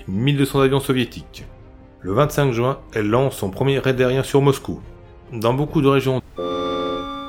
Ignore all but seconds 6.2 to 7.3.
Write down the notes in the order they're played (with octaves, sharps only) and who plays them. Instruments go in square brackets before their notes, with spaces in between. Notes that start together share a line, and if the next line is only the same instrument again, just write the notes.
[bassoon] F2 [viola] C#4 D6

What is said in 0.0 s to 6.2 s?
1200 avions soviétiques. Le 25 juin, elle lance son premier raid aérien sur Moscou. Dans beaucoup de régions